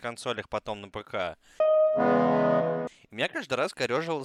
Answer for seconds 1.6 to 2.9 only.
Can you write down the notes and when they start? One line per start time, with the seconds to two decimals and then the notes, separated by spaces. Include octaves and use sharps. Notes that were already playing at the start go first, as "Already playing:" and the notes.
Already playing: D#5
1.95 E2 C#3 E3 G#3 B3